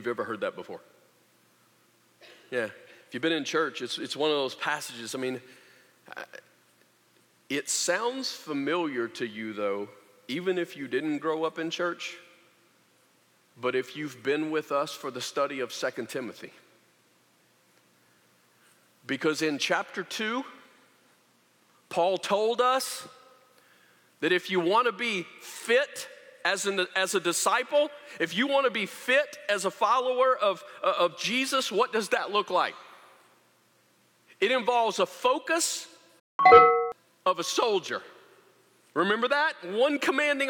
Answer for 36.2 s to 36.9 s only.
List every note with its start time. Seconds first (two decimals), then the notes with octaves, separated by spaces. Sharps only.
36.39 C#6
36.45 F#5
36.52 A#4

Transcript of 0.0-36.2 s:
of you have ever heard that before? Yeah. If you've been in church, it's, it's one of those passages. I mean, it sounds familiar to you, though, even if you didn't grow up in church, but if you've been with us for the study of Second Timothy. Because in chapter 2, Paul told us that if you want to be fit as, an, as a disciple, if you want to be fit as a follower of, uh, of Jesus, what does that look like? It involves a focus